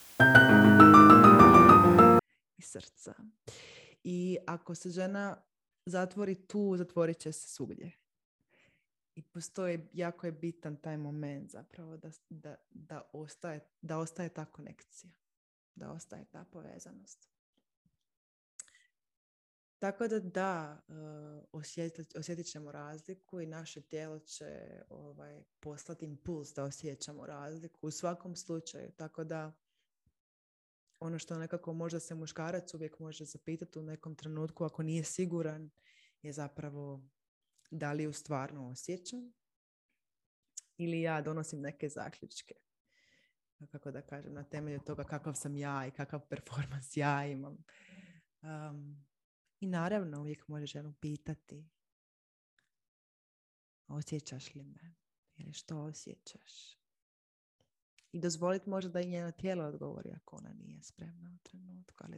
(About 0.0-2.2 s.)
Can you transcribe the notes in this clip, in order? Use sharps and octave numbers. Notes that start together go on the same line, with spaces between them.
C3 G6
C3 F#6
G#2
G#2
D#3 E6
G#2 D6
A#2 E6
G3 D#6
E2 D6
F3 D6
G2 D#6
F3
A#3 E6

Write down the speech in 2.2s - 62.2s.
iz srca. I ako se žena zatvori tu, zatvorit će se svugdje. I postoji, jako je bitan taj moment zapravo da, da, da, ostaje, da ostaje ta konekcija. Da ostaje ta povezanost. Tako da da, uh, osjetit, osjetit ćemo razliku i naše tijelo će ovaj, poslati impuls da osjećamo razliku u svakom slučaju. Tako da ono što nekako možda se muškarac uvijek može zapitati u nekom trenutku ako nije siguran je zapravo da li ju stvarno osjećam ili ja donosim neke zaključke. Kako da kažem, na temelju toga kakav sam ja i kakav performans ja imam. Um, I naravno uvijek može ženu pitati osjećaš li me? Ili što osjećaš? I dozvoliti možda da i njeno tijelo odgovori ako ona nije spremna u trenutku, ali